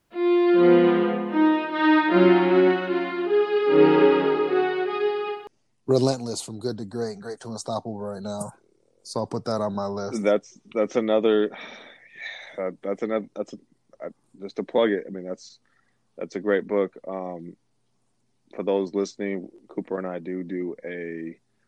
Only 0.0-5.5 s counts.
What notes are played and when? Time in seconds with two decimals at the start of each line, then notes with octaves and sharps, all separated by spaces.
0.15 F4
0.55 F3 G#3 B3
1.32 D#4
1.72 D#4
2.11 F#3 C#4 F4
2.50 F#4
2.90 F4
3.29 G#4
3.68 D#3 F#3 C#4
4.47 F#4
4.86 G#4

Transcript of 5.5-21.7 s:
Relentless from Good to Great and Great to Unstoppable right now. So I'll put that on my list. That's that's another. Uh, that's another. That's a, uh, just to plug it. I mean, that's that's a great book. Um, for those listening, Cooper and I do do a